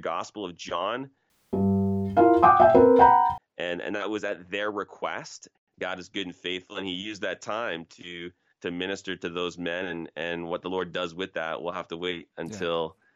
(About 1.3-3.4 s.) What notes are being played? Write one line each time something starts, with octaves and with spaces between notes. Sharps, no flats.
G2
E4 F4 A#4 F5
F#5 G5 D6 D#6
E5 G5
C4 A#4 B4
F#5 G5 A#5 B5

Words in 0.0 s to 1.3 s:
Gospel of John